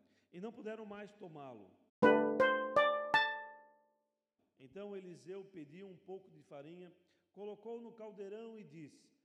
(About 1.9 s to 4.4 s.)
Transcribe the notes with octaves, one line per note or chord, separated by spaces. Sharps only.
A3 D4 G4 B4
C5
D5
A5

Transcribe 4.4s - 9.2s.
Então Eliseu pediu um pouco de farinha, colocou no caldeirão e disse: